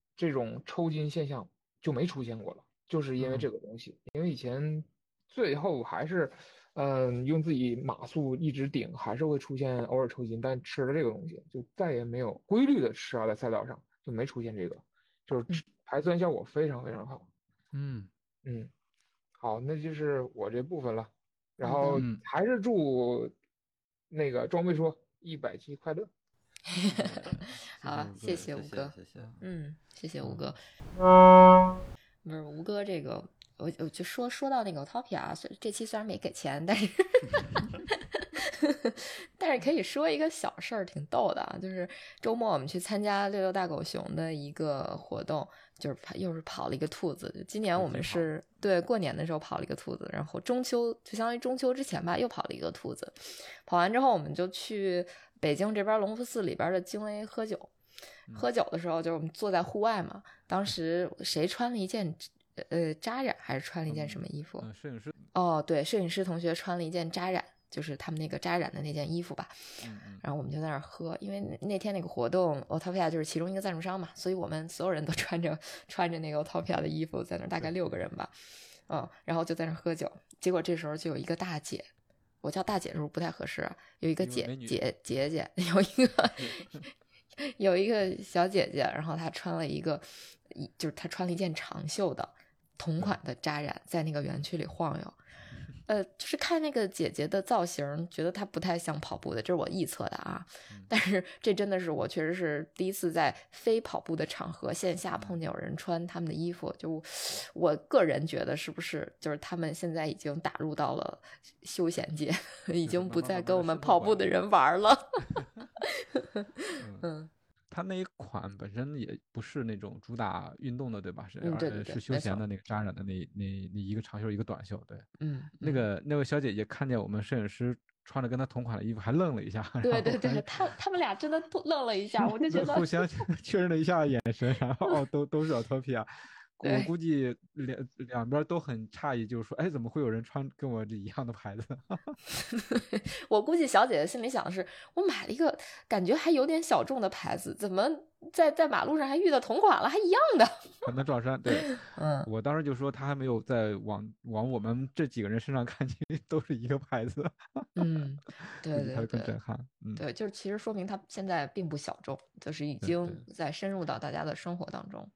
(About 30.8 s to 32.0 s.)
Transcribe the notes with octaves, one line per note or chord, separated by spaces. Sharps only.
F#3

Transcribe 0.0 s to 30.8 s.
这种抽筋现象就没出现过了，就是因为这个东西。因为以前最后还是，嗯，用自己马速一直顶，还是会出现偶尔抽筋。但吃了这个东西，就再也没有规律的吃啊，在赛道上就没出现这个，就是排酸效果非常非常好。嗯嗯，好，那就是我这部分了。然后还是祝那个装备说一百期快乐。好，谢谢吴哥，谢谢，嗯，谢谢吴哥。